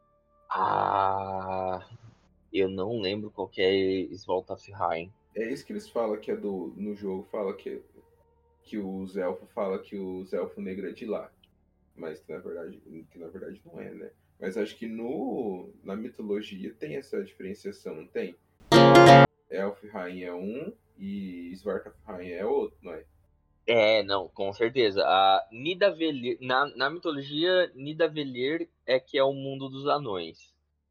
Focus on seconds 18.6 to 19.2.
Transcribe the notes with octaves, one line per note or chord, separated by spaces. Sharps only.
C#3 F3 A#3
F4
C#3 F3 A#3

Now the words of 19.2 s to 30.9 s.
Elfheim é um e Svartalfheim é outro, não é? É, não, com certeza. A Nidavellir, na, na mitologia, Nidavellir é que é o mundo dos anões.